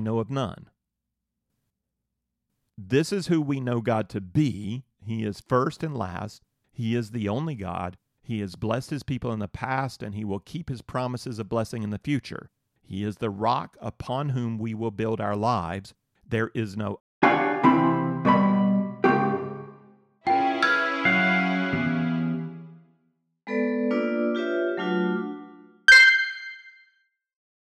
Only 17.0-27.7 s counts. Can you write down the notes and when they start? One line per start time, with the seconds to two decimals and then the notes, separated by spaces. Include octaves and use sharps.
17.23 D4 G4 C#5 F5 F#5 G#5
17.63 C3 E3 C4 E4 B5
18.25 B2 G3 C#5 B5
19.04 G#2 C#3 A3 A#3 G4
20.27 C#4 E4 F4 G#4 A#4 G5
20.63 B4 E6 F6 G#6
21.05 F#3 F5 F#5
21.73 E3 B3 G4
23.47 G#3 B3 A4 B4 D5
23.91 A#3 D4 F4 B4 D5 E6
24.35 F4 G4 B4 C#5 E5
24.77 F#3 A3 D4 F4 F#4 B4
25.88 G6 C7